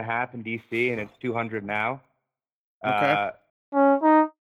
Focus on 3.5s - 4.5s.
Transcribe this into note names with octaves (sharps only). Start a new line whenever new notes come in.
C#4
D#4